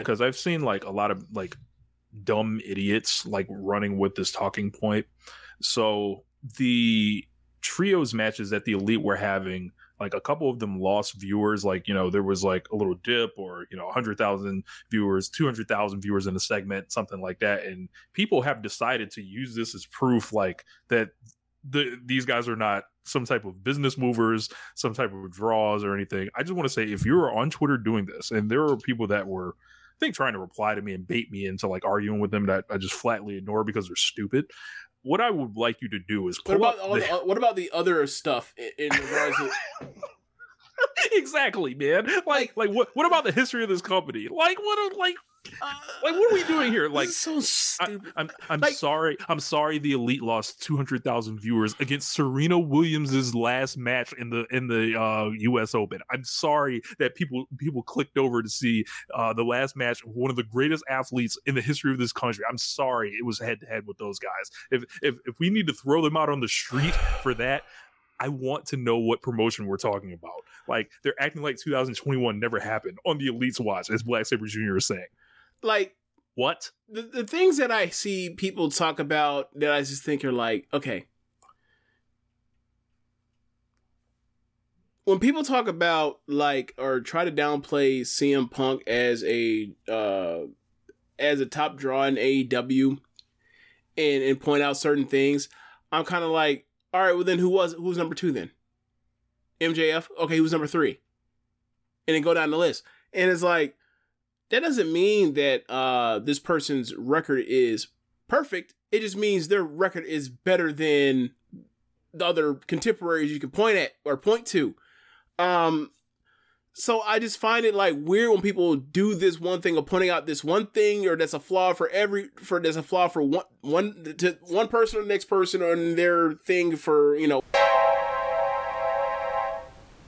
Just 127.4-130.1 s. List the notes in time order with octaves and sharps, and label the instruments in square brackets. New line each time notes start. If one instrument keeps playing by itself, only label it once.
[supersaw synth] C5 C#5 E5 G5 G#5 A#5